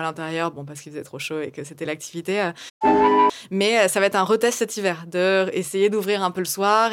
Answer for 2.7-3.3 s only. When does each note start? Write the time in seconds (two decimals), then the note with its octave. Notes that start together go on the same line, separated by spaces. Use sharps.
2.82 G#3 C4 D#4 A5
3.03 B5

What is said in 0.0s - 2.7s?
à l'intérieur, bon parce qu'il faisait trop chaud et que c'était l'activité.